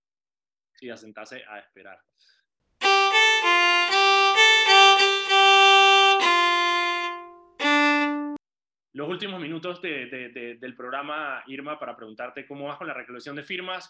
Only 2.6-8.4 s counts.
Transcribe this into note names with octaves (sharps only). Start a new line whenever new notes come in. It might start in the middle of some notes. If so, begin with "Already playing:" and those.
G4
A4
F4
G4
A4
G4
G4
G4
F4
D4